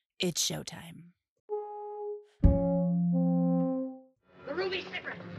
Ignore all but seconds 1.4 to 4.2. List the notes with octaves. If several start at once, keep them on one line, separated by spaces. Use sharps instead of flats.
G#4
F3 C#4
C4